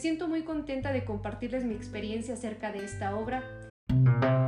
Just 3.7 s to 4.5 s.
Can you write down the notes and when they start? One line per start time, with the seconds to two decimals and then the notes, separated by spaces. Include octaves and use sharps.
3.89 C3
4.06 A#2
4.22 C3